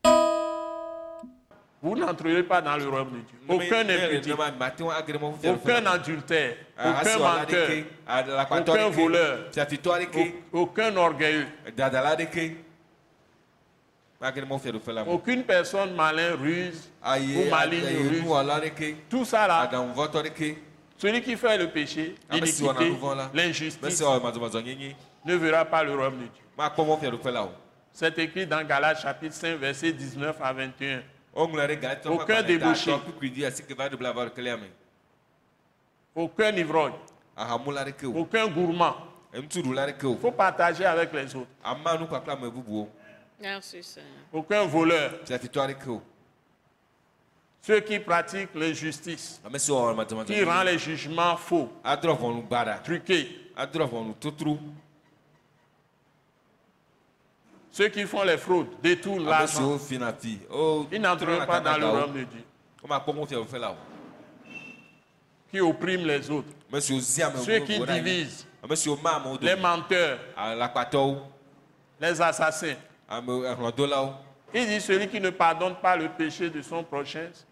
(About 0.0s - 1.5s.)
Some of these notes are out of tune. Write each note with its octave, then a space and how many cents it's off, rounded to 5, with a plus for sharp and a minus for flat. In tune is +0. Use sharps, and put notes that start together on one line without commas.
E4 +0 D#5 +0